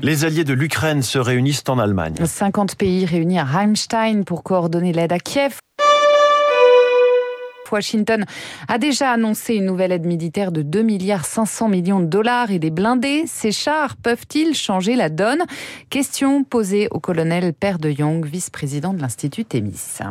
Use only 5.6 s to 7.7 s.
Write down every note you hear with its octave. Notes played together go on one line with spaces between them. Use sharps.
D5
D5
B4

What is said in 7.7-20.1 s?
Washington a déjà annoncé une nouvelle aide militaire de 2 milliards 500 millions de dollars et des blindés. Ces chars peuvent-ils changer la donne? Question posée au colonel Père de Jong, vice-président de l'Institut Témis.